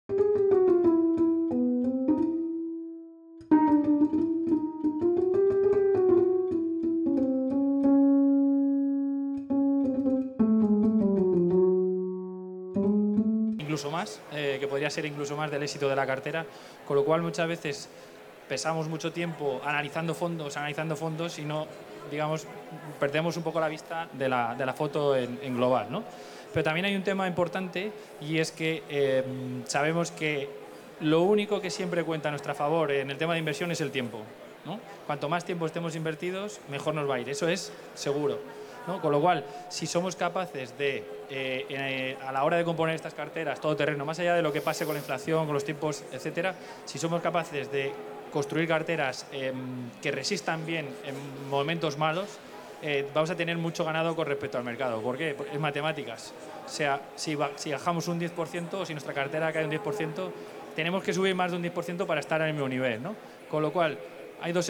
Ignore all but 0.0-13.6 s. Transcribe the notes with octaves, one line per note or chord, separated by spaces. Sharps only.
G4
G#4
G4
F#4
F4
E4
E4
B3
C4
D#4
E4
D#4
D4
D4
D#4
D#4
E4
E4
D#4
D#4
F4
F#4
G4
G4
G#4
G4
F#4
F4
F#4
E4
E4
C#4
C4
C#4
C#4
C#4
C4
C#4
C4
A3
G#3
A3
G3
F#3
F3
F#3
G3
G#3
A3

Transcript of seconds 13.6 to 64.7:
incluso más, eh, que podría ser incluso más del éxito de la cartera, con lo cual muchas veces pesamos mucho tiempo analizando fondos, analizando fondos y no, digamos, perdemos un poco la vista de la, foto en, en global, ¿no? Pero también hay un tema importante y es que em, sabemos que lo único que siempre cuenta a nuestra favor en el tema de inversión es el tiempo. ¿No? Cuanto más tiempo estemos invertidos, mejor nos va a ir. Eso es seguro. ¿no? Con lo cual, si somos capaces de, eh, eh, a la hora de componer estas carteras, todo terreno, más allá de lo que pase con la inflación, con los tiempos, etcétera, si somos capaces de construir carteras em, que resistan bien en momentos malos, eh, vamos a tener mucho ganado con respecto al mercado. ¿Por qué? En matemáticas. O sea, si bajamos un 10% o si nuestra cartera cae un 10%, tenemos que subir más de un 10% para estar al mismo nivel. ¿no? Con lo cual, hay dos